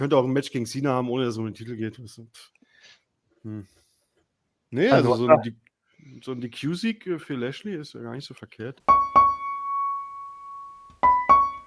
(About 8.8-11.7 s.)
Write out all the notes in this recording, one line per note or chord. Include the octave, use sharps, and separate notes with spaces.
C#6
C#6
B5
C#6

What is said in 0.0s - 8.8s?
könnte auch ein Match gegen Cena haben, ohne dass es um den Titel geht. Hm. Nee, also, Also, so ein, D- so ein DQ-Sieg für Lashley ist ja gar nicht so verkehrt,